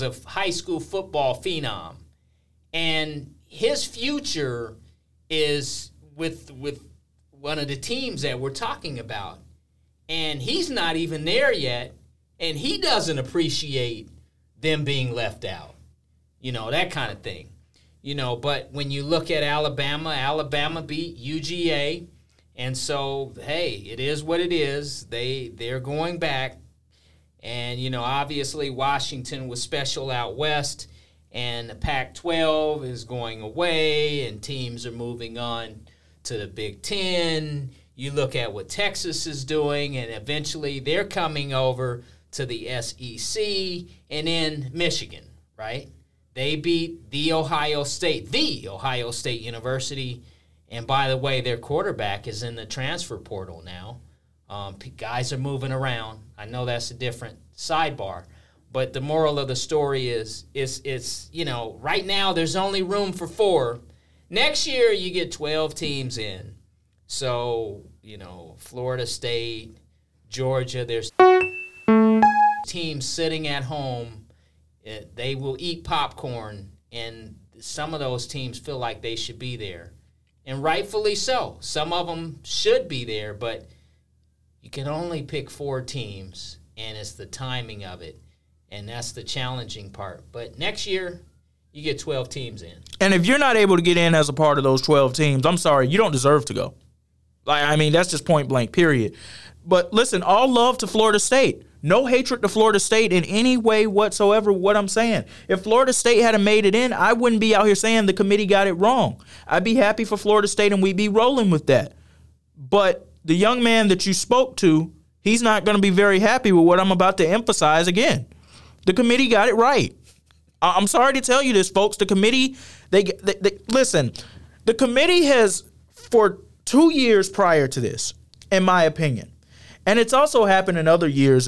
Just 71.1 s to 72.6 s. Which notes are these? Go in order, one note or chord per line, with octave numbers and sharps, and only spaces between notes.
F#4
E7
A3
G#5